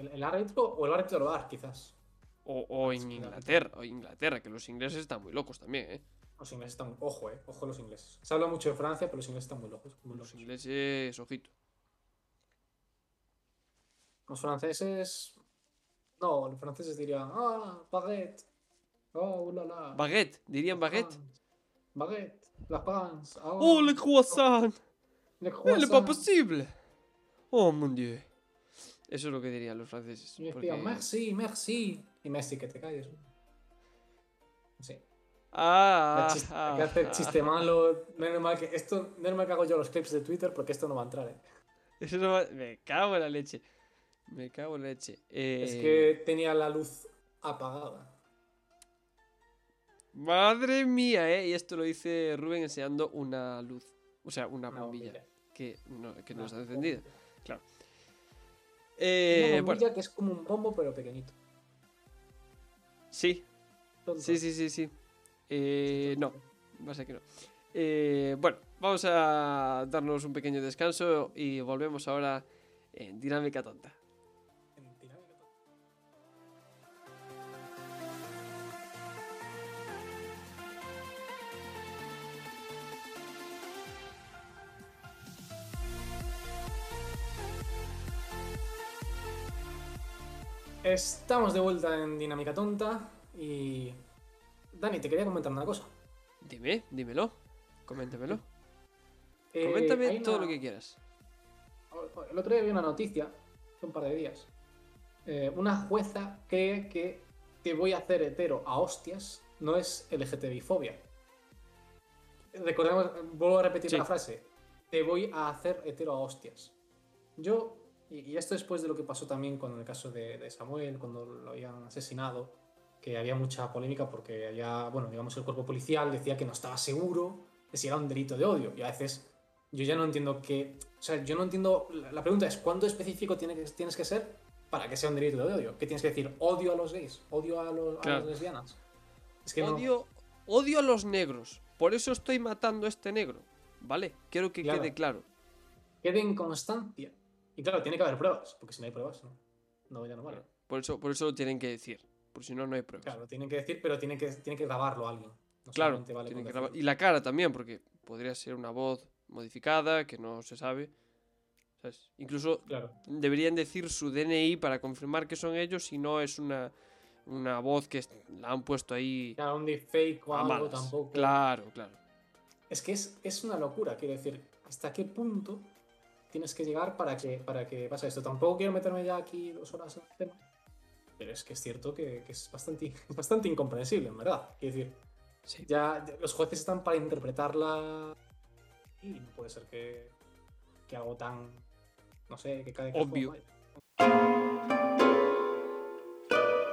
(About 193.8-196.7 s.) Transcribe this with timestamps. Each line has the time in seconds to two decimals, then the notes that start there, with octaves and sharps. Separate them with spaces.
194.00 A#3 B3 G#4 C5 F5
194.70 C4 D5
194.99 F4 G#4 A4 B4 C#5
196.31 B4 D5 D#5